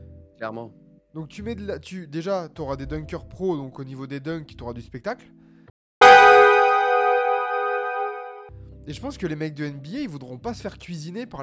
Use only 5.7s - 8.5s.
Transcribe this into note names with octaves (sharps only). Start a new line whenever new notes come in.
G#4 B4 F#5 G5 D#6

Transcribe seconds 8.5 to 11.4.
Et je pense que les mecs de NBA, ils voudront pas se faire cuisiner par